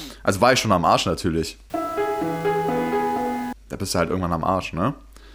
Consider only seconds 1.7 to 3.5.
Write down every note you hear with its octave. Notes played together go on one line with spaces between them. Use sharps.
E4
G#4
E3
G#4
B3
G#4
B3